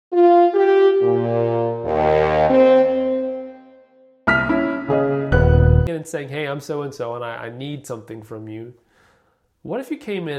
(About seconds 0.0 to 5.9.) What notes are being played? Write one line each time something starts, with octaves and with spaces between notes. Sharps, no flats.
F4
G4
A#2
D#2
C4
C2 F6 B6
C#4 E4
C#3 G#4 D#5
D#1 B3 F#6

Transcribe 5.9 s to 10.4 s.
in and saying, Hey, I'm so and so and I, need something from you, what if you came in